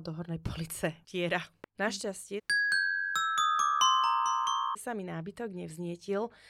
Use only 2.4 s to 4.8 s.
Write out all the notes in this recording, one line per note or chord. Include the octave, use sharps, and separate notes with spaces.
G#6
G6
E6
D#6
D6
C6
A#5
C6
C#6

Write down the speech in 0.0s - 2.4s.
do hornej police tiera. Našťastie